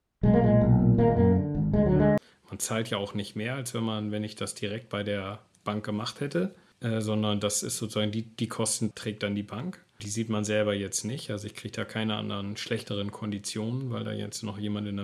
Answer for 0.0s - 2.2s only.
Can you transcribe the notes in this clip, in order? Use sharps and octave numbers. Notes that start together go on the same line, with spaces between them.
B1 G#3
A#3
A#2 G#3
B1
A#2
G#1 A#3
G#3
F#2 A#3
D3
G#1
D2 G#3
F#3
D3
G#3